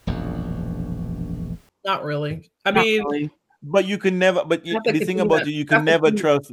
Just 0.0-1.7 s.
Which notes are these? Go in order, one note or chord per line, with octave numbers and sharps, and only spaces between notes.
E1 A#1 F#2